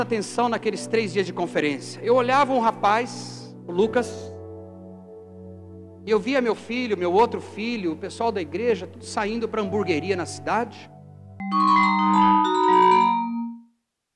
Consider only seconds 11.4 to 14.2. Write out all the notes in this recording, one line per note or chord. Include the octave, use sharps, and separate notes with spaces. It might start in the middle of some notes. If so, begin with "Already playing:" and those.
Already playing: G3
D#4 C#6
C6
B5 C#6
G3
A#5 C6
D#4
A5 B5
D#4
F#4 A#5
B5
A#5
F#3 B5
A#5
A#3 B5
A#5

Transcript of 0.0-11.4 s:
a atenção naqueles três dias de conferência. Eu olhava um rapaz, o Lucas, e eu via meu filho, meu outro filho, o pessoal da igreja, tudo saindo para a hamburgueria na cidade.